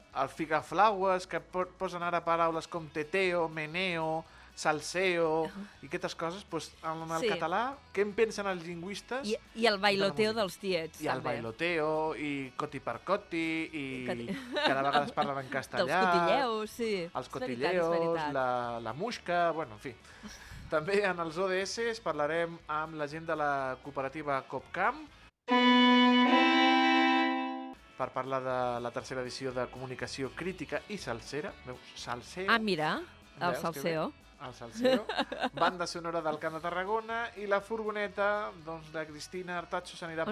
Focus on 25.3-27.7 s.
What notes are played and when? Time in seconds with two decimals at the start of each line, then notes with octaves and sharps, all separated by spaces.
25.49 B3
26.28 C4 E4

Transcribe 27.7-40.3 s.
per parlar de la tercera edició de Comunicació Crítica i Salsera. Veus? Salseo. Ah, mira, el Veus salseo. El Salseo. Banda sonora del Camp de Tarragona i la furgoneta doncs, de Cristina Artacho s'anirà a